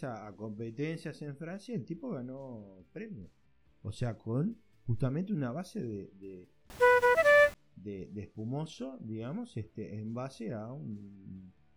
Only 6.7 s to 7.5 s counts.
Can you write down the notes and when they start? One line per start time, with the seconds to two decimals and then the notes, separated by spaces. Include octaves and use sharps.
6.80 B4
7.02 B4
7.16 E5
7.24 D5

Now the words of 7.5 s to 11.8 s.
de, espumoso, digamos, este, en base a un,